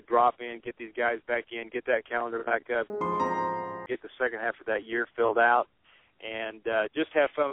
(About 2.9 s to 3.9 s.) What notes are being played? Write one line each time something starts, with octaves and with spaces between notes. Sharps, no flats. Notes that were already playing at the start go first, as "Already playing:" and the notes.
Already playing: G#3
F3 C6
C4 A#5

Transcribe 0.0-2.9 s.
a drop in. Get these guys back in. Get that calendar back up.